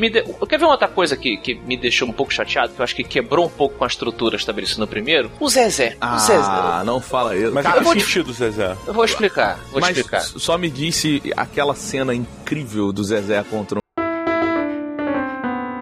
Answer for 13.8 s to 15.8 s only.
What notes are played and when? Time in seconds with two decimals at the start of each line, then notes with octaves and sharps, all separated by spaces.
13.97 E4
14.27 E4
14.42 E4
14.56 D4
14.99 D4
15.07 C#4
15.14 C4
15.44 B3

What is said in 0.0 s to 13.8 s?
me. De... Quer ver uma outra coisa que, que me deixou um pouco chateado, que eu acho que quebrou um pouco com a estrutura estabelecida no primeiro, o Zezé. Ah, o Zezé. não fala isso. Mas Cara, eu vou sentido, Zezé. Eu vou explicar, vou mas explicar. só me disse aquela cena incrível do Zezé contra